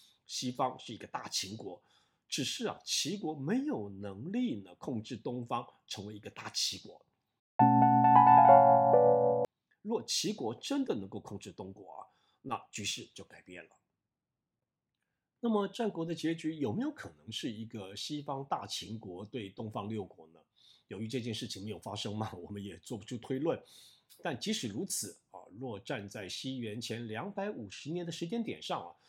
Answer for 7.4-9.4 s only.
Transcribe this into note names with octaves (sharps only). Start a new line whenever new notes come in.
B2 A3 C#4 F#5 A5
F#5 A5
F#5 A5
G#5 B5
F#5 A5
F5 G#5
F#5
C#5 F5
B4 D5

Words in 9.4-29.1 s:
若齐国真的能够控制东国啊，那局势就改变了。那么战国的结局有没有可能是一个西方大秦国对东方六国呢？由于这件事情没有发生嘛，我们也做不出推论。但即使如此啊，若站在西元前两百五十年的时间点上啊，